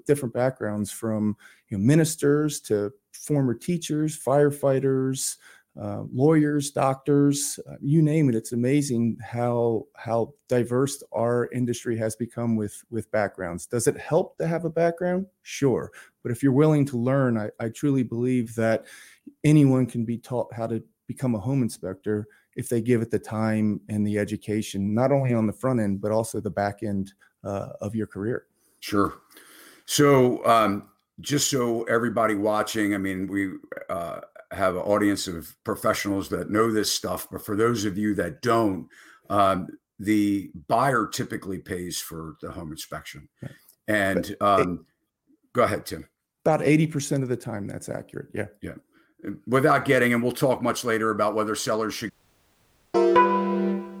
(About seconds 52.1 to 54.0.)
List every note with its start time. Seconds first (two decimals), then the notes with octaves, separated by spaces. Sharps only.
52.94 G3 F4 A#4 E5
53.16 B4